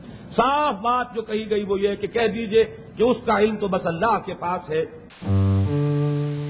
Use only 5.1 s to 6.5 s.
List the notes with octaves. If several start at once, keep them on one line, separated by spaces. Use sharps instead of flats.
G2
D3